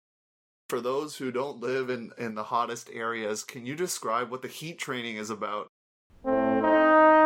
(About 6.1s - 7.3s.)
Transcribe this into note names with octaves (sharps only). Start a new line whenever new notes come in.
A2 A3 C4
D#4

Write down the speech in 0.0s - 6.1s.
For those who don't live in, in the hottest areas, can you describe what the heat training is about